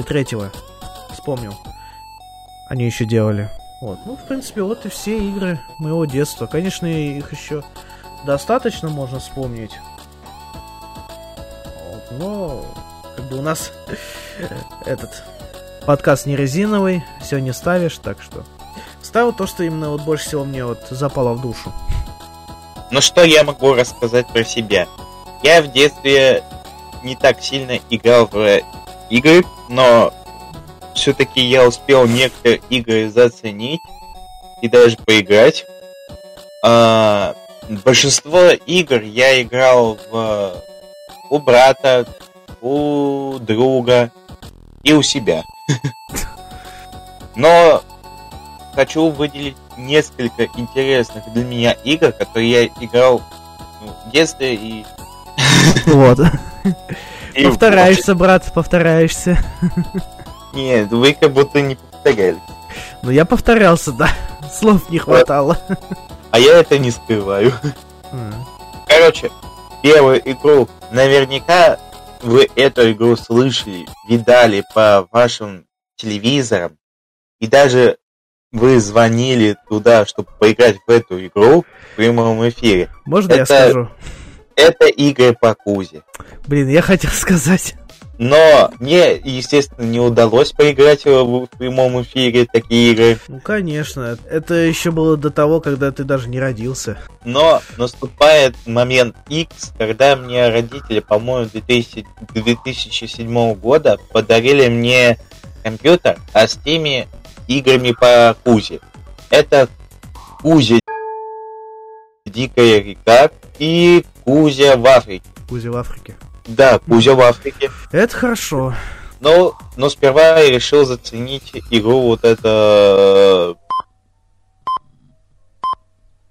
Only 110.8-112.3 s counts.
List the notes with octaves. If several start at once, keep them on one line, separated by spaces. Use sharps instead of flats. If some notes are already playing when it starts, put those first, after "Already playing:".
A4 A5 G#6